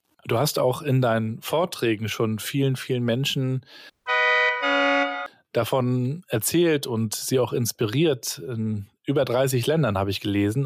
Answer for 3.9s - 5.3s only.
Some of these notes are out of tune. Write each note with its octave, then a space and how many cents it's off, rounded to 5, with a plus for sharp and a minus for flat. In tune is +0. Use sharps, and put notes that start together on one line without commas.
B4 -5 D#5 +0 F#5 +40
C#4 +20 F#5 -40 D#6 +0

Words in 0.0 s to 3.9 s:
Du hast auch in deinen Vorträgen schon vielen, vielen Menschen